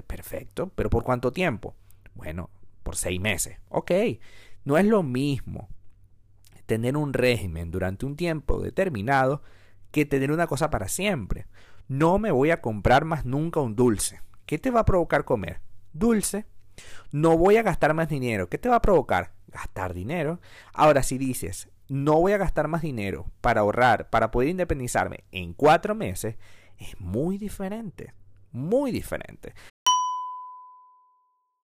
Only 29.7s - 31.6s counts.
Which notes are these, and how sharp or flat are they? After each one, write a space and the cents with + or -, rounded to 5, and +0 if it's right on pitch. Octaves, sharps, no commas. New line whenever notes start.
B5 +25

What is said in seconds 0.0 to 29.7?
Perfecto, pero ¿por cuánto tiempo? Bueno, por seis meses. Ok, no es lo mismo tener un régimen durante un tiempo determinado que tener una cosa para siempre. No me voy a comprar más nunca un dulce. ¿Qué te va a provocar comer? Dulce. No voy a gastar más dinero. ¿Qué te va a provocar? Gastar dinero. Ahora, si dices, no voy a gastar más dinero para ahorrar, para poder independizarme en cuatro meses, es muy diferente. muy diferente.